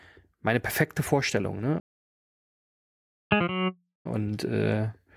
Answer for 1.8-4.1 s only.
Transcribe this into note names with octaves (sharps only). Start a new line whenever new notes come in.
G#3
F3
F#3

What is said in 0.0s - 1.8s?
meine perfekte Vorstellung, ne?